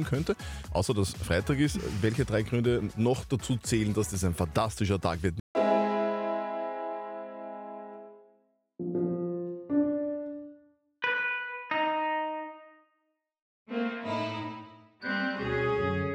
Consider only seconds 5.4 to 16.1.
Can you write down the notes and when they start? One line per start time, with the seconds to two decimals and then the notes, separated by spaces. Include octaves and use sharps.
5.55 G#3 C4 E4
8.79 F3
8.95 F3
9.70 D4
11.04 B4
11.71 D#4
13.69 A3 A#3 C4
14.02 A2 D#4 E4
15.02 G3 C4 F#6 G6
15.38 D2 B2 C#4 F#4 G#4
15.77 F#2 D3 F#3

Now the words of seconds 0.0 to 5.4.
könnte, außer dass Freitag ist, welche drei Gründe noch dazu zählen, dass das ein fantastischer Tag wird.